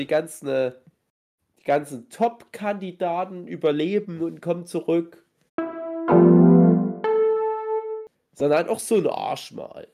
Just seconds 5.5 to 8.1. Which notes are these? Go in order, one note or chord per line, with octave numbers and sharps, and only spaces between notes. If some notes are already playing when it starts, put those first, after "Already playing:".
E4
F3 G3 A3 B3 F4
A4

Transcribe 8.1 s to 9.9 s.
sondern halt auch so ein Arsch mal.